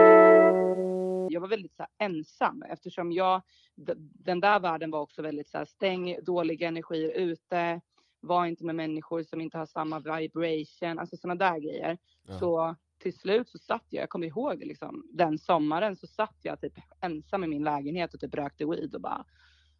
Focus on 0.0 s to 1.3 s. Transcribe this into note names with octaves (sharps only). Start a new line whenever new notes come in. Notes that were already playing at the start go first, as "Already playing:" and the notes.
Already playing: F#3 E4 A4 E5
F#3